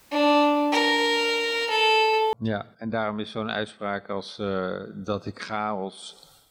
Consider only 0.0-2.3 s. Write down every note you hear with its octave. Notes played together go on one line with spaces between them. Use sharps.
D4
A#4
A4